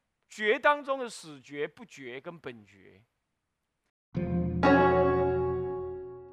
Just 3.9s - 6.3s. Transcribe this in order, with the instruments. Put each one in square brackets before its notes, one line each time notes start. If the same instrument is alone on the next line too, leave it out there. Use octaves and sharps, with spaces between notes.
[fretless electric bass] E1 F3
[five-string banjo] C#4 F#4 C#5